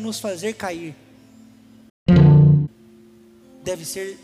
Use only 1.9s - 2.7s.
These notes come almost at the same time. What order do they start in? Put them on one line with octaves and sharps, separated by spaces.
F3 F2 D3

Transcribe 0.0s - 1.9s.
nos fazer cair,